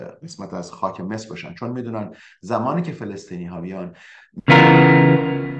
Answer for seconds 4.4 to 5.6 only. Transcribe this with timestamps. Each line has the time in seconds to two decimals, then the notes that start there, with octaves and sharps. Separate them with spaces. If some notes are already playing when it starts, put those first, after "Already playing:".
4.48 C#3 E3 B3 F4 A#4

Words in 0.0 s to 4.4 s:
قسمت از خاک مصر باشن چون می‌دونن زمانی که فلسطینی ها بیان